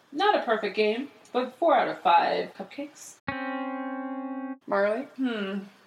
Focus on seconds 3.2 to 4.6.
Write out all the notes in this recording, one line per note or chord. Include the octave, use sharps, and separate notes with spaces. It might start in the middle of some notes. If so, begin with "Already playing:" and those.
C4 C#4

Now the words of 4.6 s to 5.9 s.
Marley? Hmm.